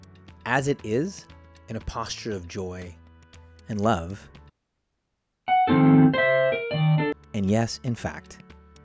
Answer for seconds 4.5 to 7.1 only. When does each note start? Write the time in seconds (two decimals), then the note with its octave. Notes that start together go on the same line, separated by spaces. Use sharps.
5.48 F#5
5.67 D#3 F3 C4 D#4 A4
6.14 C5 E5
6.52 A#4
6.71 D#3 D5
6.98 D4 A4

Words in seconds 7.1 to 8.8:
and yes, in fact,